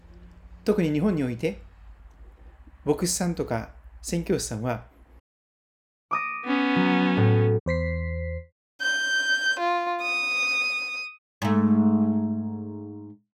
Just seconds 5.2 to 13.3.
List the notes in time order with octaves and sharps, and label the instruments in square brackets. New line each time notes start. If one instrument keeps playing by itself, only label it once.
[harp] D6 D#6 A#6
[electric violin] B3 C#4
[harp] F#3
A2
[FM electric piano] E2 C5 B6 C7
[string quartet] G6
F4
D#6
[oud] G#2 A3